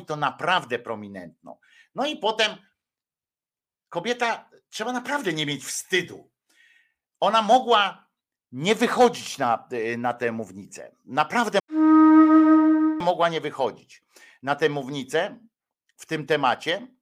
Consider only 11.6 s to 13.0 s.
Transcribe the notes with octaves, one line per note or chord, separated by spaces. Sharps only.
D#4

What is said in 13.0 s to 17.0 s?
mogła nie wychodzić na tę mównicę w tym temacie.